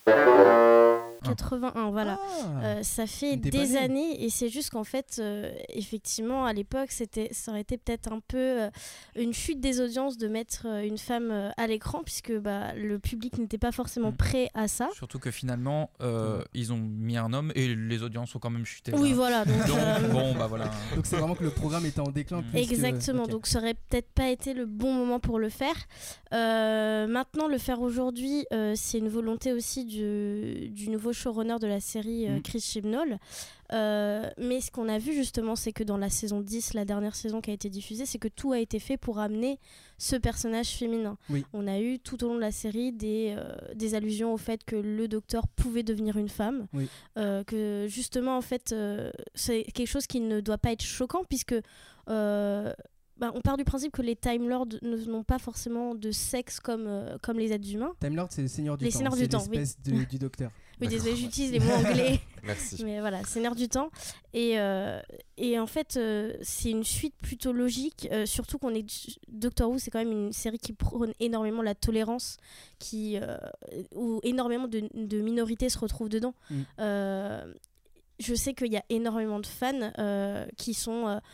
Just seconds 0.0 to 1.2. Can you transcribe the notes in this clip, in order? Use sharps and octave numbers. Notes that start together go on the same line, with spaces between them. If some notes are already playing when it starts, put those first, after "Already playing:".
A2
D3
B2
G2
A#2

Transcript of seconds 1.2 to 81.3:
81. Voilà. Ah. Euh, ça fait des née. années et c'est juste qu'en fait, euh, effectivement, à l'époque, c'était, ça aurait été peut-être un peu euh, une chute des audiences de mettre euh, une femme euh, à l'écran puisque bah, le public n'était pas forcément Mm. prêt à ça. Surtout que finalement, euh, ils ont mis un homme et les audiences ont quand même chuté. Oui, là. voilà. Donc, Donc, euh, bon, bah voilà. Donc c'est vraiment que le programme était en déclin. Mm. plus que- Exactement, donc ça aurait peut-être pas été le bon moment pour le faire. Euh, maintenant, le faire aujourd'hui, euh, c'est une volonté aussi du, du nouveau showrunner de la série, euh, Mm. Chris Chibnall. Euh, mais ce qu'on a vu justement, c'est que dans la saison 10, la dernière saison qui a été diffusée, c'est que tout a été fait pour amener ce personnage féminin. Oui. On a eu tout au long de la série des, euh, des allusions au fait que le docteur pouvait devenir une femme. Oui. Euh, que justement, en fait, c'est quelque chose qui ne doit pas être choquant puisque. Bah, on part du principe que les Time Lords n'ont pas forcément de sexe comme, euh, comme les êtres humains. Time Lord, c'est le Seigneur du Les temps. Seigneurs c'est du temps, oui. l'espèce de- du docteur. Oui, désolé, j'utilise les mots anglais. Merci. Mais voilà, Seigneur du temps. Et, euh, et en fait, euh, c'est une suite plutôt logique, euh, surtout qu'on est. Doctor Who, c'est quand même une série qui prône énormément la tolérance, qui, euh, où énormément de, de minorités se retrouvent dedans. Mm. Je sais qu'il y a énormément de fans euh, qui sont euh,